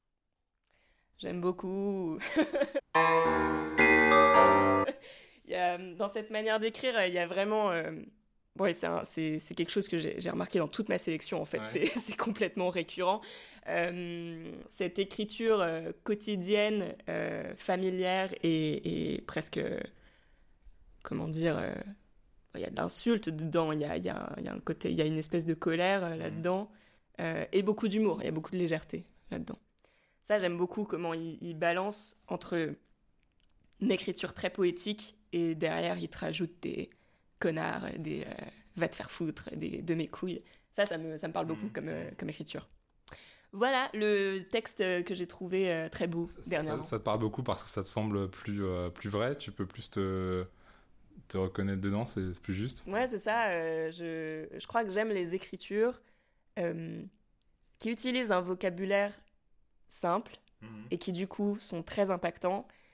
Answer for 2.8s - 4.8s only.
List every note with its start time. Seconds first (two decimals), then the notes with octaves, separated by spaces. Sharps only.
2.95 E3 C6
3.24 D#2
3.78 D#2 B6 C7 D#7
4.11 C#5 D6 D#6
4.34 G2 C5 E5 A#5